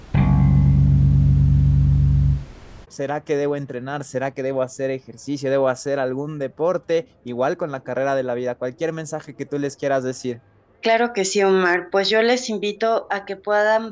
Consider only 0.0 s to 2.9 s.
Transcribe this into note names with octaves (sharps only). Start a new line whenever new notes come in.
F#1 C2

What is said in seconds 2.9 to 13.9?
¿será que debo entrenar? ¿Será que debo hacer ejercicio? ¿Debo hacer algún deporte? Igual con la carrera de la vida, cualquier mensaje que tú les quieras decir. Claro que sí, Omar. Pues yo les invito a que puedan